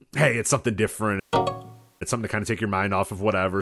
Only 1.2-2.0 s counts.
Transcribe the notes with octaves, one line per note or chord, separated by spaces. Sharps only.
F#2 D#3 F#3 A#3 A#4
C#5